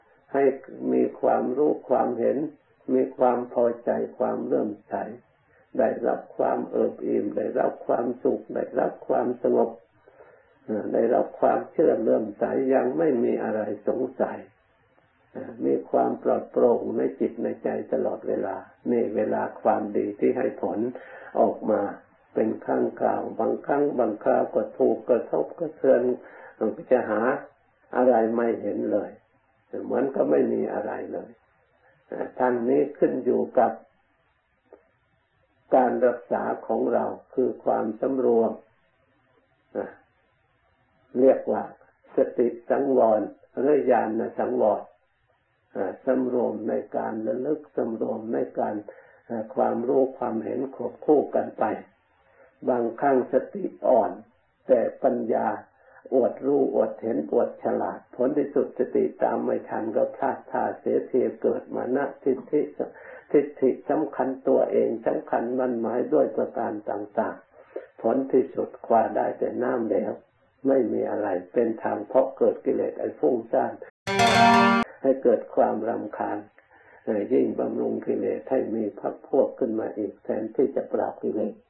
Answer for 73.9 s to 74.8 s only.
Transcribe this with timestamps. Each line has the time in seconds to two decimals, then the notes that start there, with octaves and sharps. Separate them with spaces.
74.07 G3
74.19 A#3
74.27 A3
74.31 G3 A#3
74.54 G3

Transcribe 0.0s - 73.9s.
ให้มีความรู้ความเห็นมีความพอใจความเริ่มใสได้รับความเอิบอิ่มได้รับความสุขได้รับความสงบได้รับความเชื่อเลื่อมใสยังไม่มีอะไรสงสัยมีความปลอดโปร่งในจิตในใจตลอดเวลานี่เวลาความดีที่ให้ผลออกมาเป็นครั้งกล่าวบางครั้งบางคราวก็ถูกกระทบกระเทือนจะหาอะไรไม่เห็นเลยเหมือนก็ไม่มีอะไรเลยท่านนี้ขึ้นอยู่กับการรักษาของเราคือความสำรวมเรียกว่าสติสังวรหรือญาณสังวรสำรวมในการระลึกสำรวมในการความรู้ความเห็นควบคู่กันไปบางครั้งสติอ่อนแต่ปัญญาอวดรู้อวดเห็นอวดฉลาด ผลที่สุดสติตามไม่ทันก็พลาดท่าเสียเทียเกิดมานะทิฏฐิทิฏฐิสำคัญตัวเองสำคัญมันหมายด้วยประการต่างๆ ผลที่สุดคว้าได้แต่น้ำแล้วไม่มีอะไรเป็นทางเพราะเกิดกิเลสไอ้ฟุ้งซ่าน